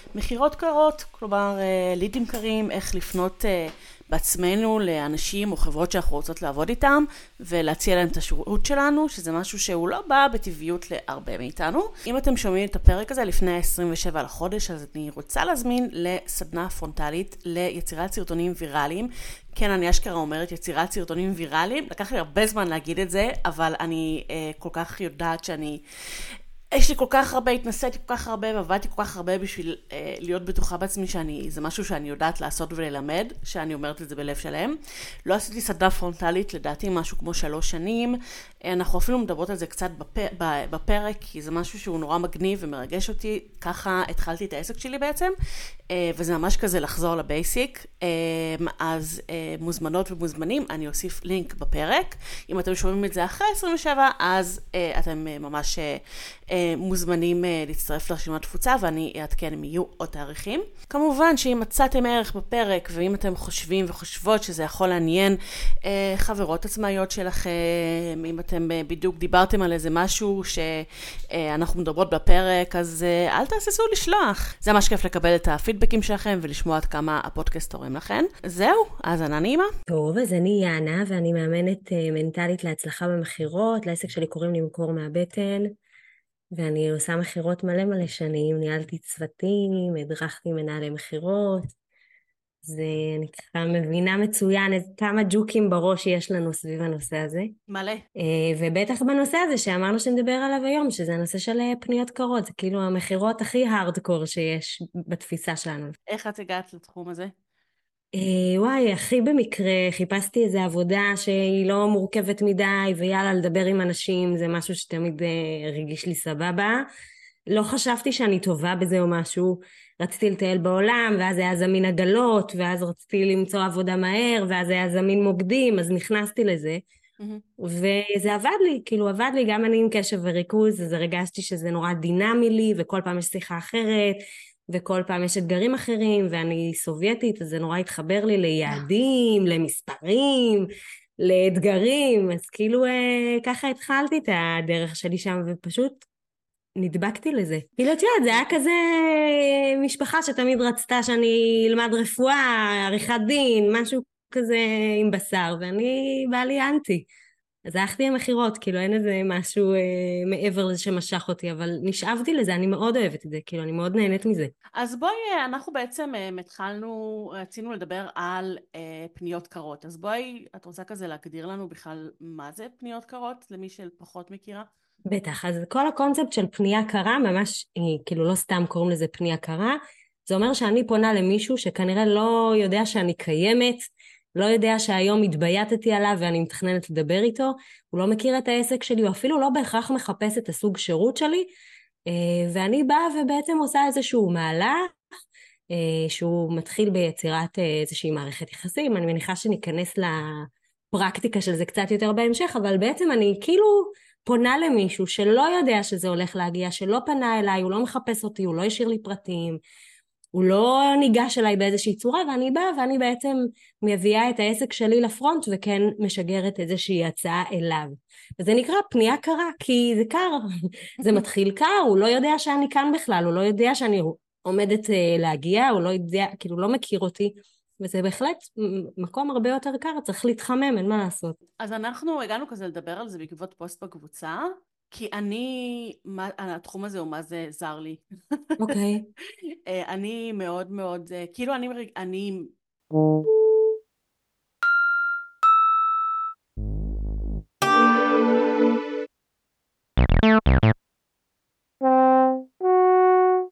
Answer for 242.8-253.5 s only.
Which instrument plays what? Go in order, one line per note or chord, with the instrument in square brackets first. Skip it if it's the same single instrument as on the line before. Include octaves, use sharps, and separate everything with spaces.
[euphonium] D#3
A4
[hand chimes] F6
E6
[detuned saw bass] G#1
[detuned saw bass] A#3 [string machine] D4 A4 B4 [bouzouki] G4
[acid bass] B1
E1
A3
C2
A2
[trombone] C4
F#4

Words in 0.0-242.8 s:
מכירות קרות, כלומר אה, לידים קרים, איך לפנות אה, בעצמנו לאנשים או חברות שאנחנו רוצות לעבוד איתם ולהציע להם את השירות שלנו, שזה משהו שהוא לא בא בטבעיות להרבה מאיתנו. אם אתם שומעים את הפרק הזה לפני ה-27 לחודש, אז אני רוצה להזמין לסדנה פרונטלית ליצירת סרטונים ויראליים. כן, אני אשכרה אומרת יצירת סרטונים ויראליים, לקח לי הרבה זמן להגיד את זה, אבל אני אה, כל כך יודעת שאני יש לי כל כך הרבה, התנסיתי כל כך הרבה ועבדתי כל כך הרבה בשביל אה, להיות בטוחה בעצמי שאני, זה משהו שאני יודעת לעשות וללמד, שאני אומרת את זה בלב שלם. לא עשיתי סדנה פרונטלית, לדעתי משהו כמו שלוש שנים. אה, אנחנו אפילו מדברות על זה קצת בפ, בפרק, כי זה משהו שהוא נורא מגניב ומרגש אותי. ככה התחלתי את העסק שלי בעצם, אה, וזה ממש כזה לחזור לבייסיק. אה, אז אה, מוזמנות ומוזמנים, אני אוסיף לינק בפרק. אם אתם שומעים את זה אחרי 27, אז אה, אתם אה, ממש... אה, אה, מוזמנים אה, להצטרף לרשימת תפוצה ואני אעדכן אם יהיו עוד תאריכים. כמובן שאם מצאתם ערך בפרק ואם אתם חושבים וחושבות שזה יכול לעניין אה, חברות עצמאיות שלכם, אם אתם בדיוק דיברתם על איזה משהו שאנחנו מדברות בפרק, אז אל תהססו לשלוח. זה ממש כיף לקבל את הפידבקים שלכם ולשמוע עד כמה הפודקאסט תורם לכם. זהו, האזנה נעימה. טוב, אז אני יאנה ואני מאמנת מנטלית להצלחה במכירות, לעסק שלי קוראים למכור מהבטן. ואני עושה מכירות מלא מלא שנים, ניהלתי צוותים, הדרכתי מנהלי מכירות. זה, אני ככה מבינה מצוין איזה כמה ג'וקים בראש יש לנו סביב הנושא הזה. מלא. אה, ובטח בנושא הזה שאמרנו שנדבר עליו היום, שזה הנושא של אה, פניות קרות, זה כאילו המכירות הכי הארדקור שיש בתפיסה שלנו. איך את הגעת לתחום הזה? אה, וואי, הכי במקרה חיפשתי איזו עבודה שהיא לא מורכבת מדי, ויאללה, לדבר עם אנשים זה משהו שתמיד אה, הרגיש לי סבבה. לא חשבתי שאני טובה בזה או משהו. רציתי לטייל בעולם, ואז היה זמין עגלות, ואז רציתי למצוא עבודה מהר, ואז היה זמין מוקדים, אז נכנסתי לזה. Mm-hmm. וזה עבד לי, כאילו עבד לי, גם אני עם קשב וריכוז, אז הרגשתי שזה נורא דינמי לי, וכל פעם יש שיחה אחרת, וכל פעם יש אתגרים אחרים, ואני סובייטית, אז זה נורא התחבר לי ליעדים, למספרים, לאתגרים, אז כאילו אה, ככה התחלתי את הדרך שלי שם, ופשוט נדבקתי לזה. כאילו, את יודעת, זה היה כזה משפחה שתמיד רצתה שאני אלמד רפואה, עריכת דין, משהו כזה עם בשר, ואני בא לי אנטי. אז הלכתי למכירות, כאילו אין איזה משהו אה, מעבר לזה שמשך אותי, אבל נשאבתי לזה, אני מאוד אוהבת את זה, כאילו אני מאוד נהנית מזה. אז בואי, אה, אנחנו בעצם אה, התחלנו, רצינו לדבר על אה, פניות קרות, אז בואי, את רוצה כזה להגדיר לנו בכלל מה זה פניות קרות, למי שפחות מכירה? בטח, אז כל הקונספט של פנייה קרה, ממש, אה, כאילו לא סתם קוראים לזה פנייה קרה, זה אומר שאני פונה למישהו שכנראה לא יודע שאני קיימת, לא יודע שהיום התבייתתי עליו ואני מתכננת לדבר איתו, הוא לא מכיר את העסק שלי, הוא אפילו לא בהכרח מחפש את הסוג שירות שלי, אה, ואני באה ובעצם עושה איזשהו מהלך אה, שהוא מתחיל ביצירת אה, איזושהי מערכת יחסים, אני מניחה שניכנס לפרקטיקה של זה קצת יותר בהמשך, אבל בעצם אני כאילו פונה למישהו שלא יודע שזה הולך להגיע, שלא פנה אליי, הוא לא מחפש אותי, הוא לא השאיר לי פרטים, הוא לא ניגש אליי באיזושהי צורה ואני באה ואני בעצם מביאה את העסק שלי לפרונט וכן משגרת איזושהי הצעה אליו. וזה נקרא פנייה קרה כי זה קר, זה מתחיל קר, הוא לא יודע שאני כאן בכלל, הוא לא יודע שאני עומדת אה, להגיע, הוא לא יודע, כאילו לא מכיר אותי. וזה בהחלט מקום הרבה יותר קר, צריך להתחמם, אין מה לעשות. אז אנחנו הגענו כזה לדבר על זה בעקבות פוסט בקבוצה, כי אני, מה, התחום הזה הוא מה זה זר לי. אוקיי. אה, אני מאוד מאוד, אה, כאילו אני, אני,